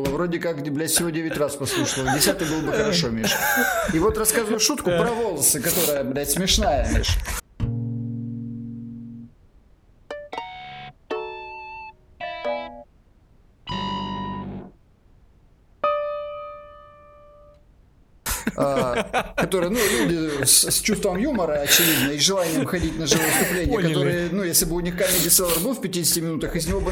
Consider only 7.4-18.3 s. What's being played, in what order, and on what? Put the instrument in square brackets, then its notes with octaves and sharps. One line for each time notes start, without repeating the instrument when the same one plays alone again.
[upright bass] A#2 C#3
[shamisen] D5
[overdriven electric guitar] C#2 F#5 [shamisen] E5 A#5
[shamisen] F#4 A4 [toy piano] D#5 A#5 [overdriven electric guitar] A5
[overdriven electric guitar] E4 [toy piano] D#5 F5
[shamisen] B3 [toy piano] D5 F5 G#5
[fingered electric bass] G1 F#3 G3 [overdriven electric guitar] A#5 B5
[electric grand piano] D5 D#6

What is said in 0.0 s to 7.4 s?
Вроде как, блядь, всего девять раз послушал. Десятый был бы хорошо, Миш. И вот рассказываю шутку про волосы, которая, блядь, смешная, Миш.